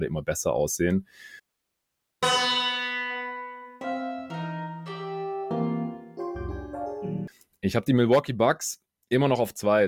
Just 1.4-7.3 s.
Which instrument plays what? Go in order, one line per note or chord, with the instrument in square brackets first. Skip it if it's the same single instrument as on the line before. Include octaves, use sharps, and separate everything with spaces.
[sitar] B3
[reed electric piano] C4 C5 F5 [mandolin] E5
[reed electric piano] E3 [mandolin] D#4 A#4
[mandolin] G4 D5 E5
[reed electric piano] E3 A#3 C4 [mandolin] F4
[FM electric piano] F4 G4 C#5 G5 C6
C2 F2 A2 F#4 D6 G6
D4 G4 G#5
C#5 D5 F5 G#5 A5
G#4
A#2 D#3 F#3 G3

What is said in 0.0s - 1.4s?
immer besser aussehen.